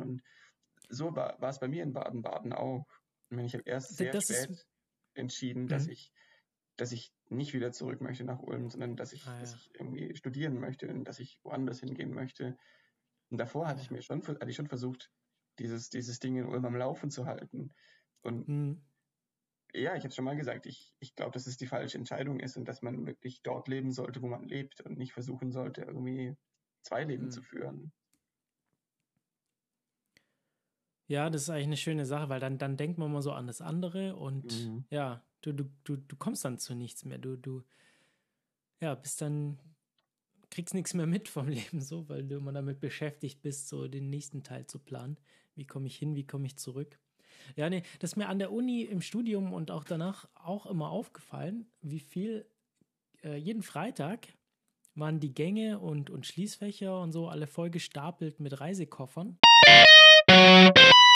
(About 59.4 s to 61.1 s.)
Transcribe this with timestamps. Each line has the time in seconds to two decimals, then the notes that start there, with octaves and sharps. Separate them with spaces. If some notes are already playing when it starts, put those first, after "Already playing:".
59.44 A#5
59.63 D5 F5
59.85 D#5
60.29 F#3
60.76 E2 C5
60.92 B5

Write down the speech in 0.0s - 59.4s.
Und so war, war es bei mir in Baden-Baden auch. Ich habe erst sehr das spät entschieden, dass mhm. ich dass ich nicht wieder zurück möchte nach Ulm, sondern dass ich, ah, ja. dass ich irgendwie studieren möchte und dass ich woanders hingehen möchte. Und davor hatte ich mir schon, hatte ich schon versucht, dieses, dieses Ding in Ulm am Laufen zu halten. Und mhm. ja, ich habe schon mal gesagt, ich, ich glaube, dass es die falsche Entscheidung ist und dass man wirklich dort leben sollte, wo man lebt und nicht versuchen sollte, irgendwie zwei Leben mhm. zu führen. Ja, das ist eigentlich eine schöne Sache, weil dann, dann denkt man mal so an das andere und mhm. ja, du, du, du, du kommst dann zu nichts mehr. Du, du, ja, bist dann, kriegst nichts mehr mit vom Leben so, weil du immer damit beschäftigt bist, so den nächsten Teil zu planen. Wie komme ich hin, wie komme ich zurück? Ja, nee, das ist mir an der Uni im Studium und auch danach auch immer aufgefallen, wie viel äh, jeden Freitag waren die Gänge und, und Schließfächer und so alle voll gestapelt mit Reisekoffern.